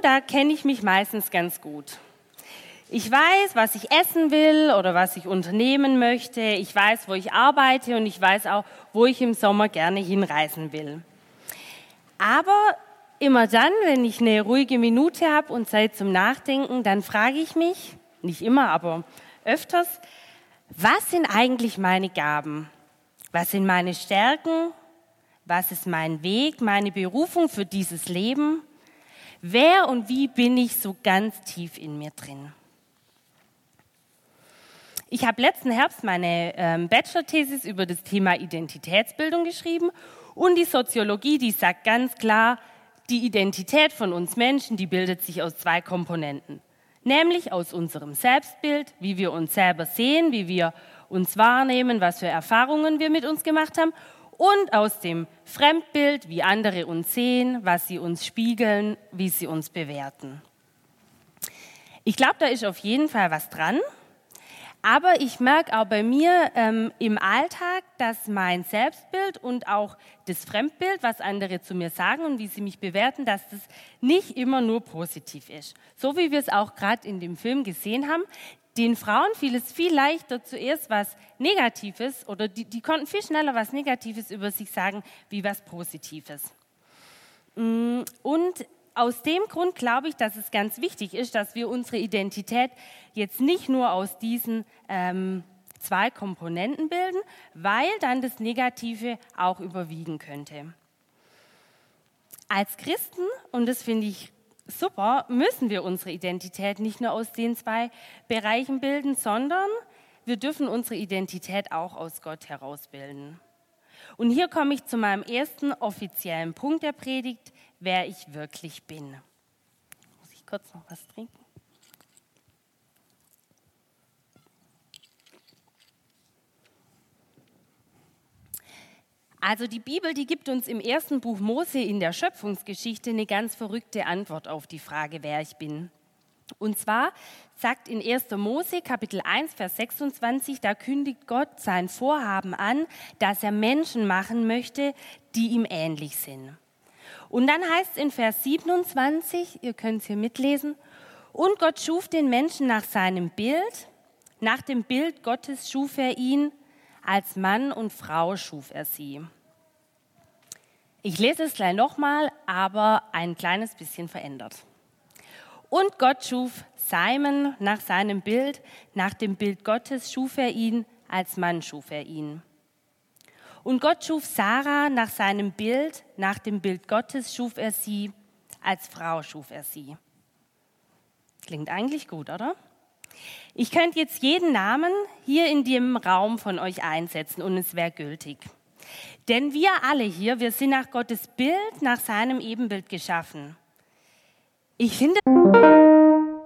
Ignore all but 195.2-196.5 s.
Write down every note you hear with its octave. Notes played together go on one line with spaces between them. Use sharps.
C4
F4
G3
A#4
D#4